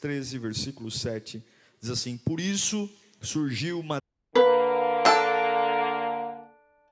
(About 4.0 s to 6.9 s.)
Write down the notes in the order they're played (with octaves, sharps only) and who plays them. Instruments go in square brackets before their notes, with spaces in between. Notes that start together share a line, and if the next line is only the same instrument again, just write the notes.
[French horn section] D3 A#3 [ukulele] B4
[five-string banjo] D4 A4